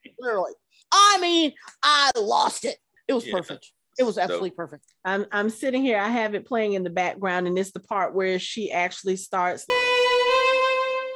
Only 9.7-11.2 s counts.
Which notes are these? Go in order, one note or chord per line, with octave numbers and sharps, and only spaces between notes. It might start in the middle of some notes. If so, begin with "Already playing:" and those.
Already playing: B4
C5